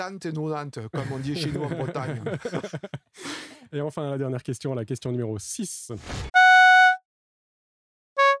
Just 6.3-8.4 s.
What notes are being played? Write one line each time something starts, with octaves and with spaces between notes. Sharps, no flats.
F#5
C#5